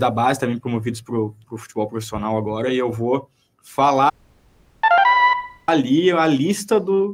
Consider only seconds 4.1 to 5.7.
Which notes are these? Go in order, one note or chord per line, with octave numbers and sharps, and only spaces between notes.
A5
F5
G5
B5